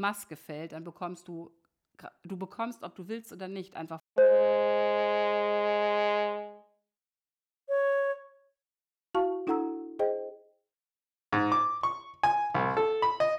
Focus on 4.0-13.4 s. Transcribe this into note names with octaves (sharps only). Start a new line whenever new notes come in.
G#3 C5
C#5
E4 F#4 F5 A5 C#6
D4 E4 A4 F#5 A#5 E6
G#4 C5 D#5 G5
G#2
D6
C#6
G#5
C2
A4
B5
D#5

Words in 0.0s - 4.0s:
Maske fällt, dann bekommst du, du bekommst, ob du willst oder nicht, einfach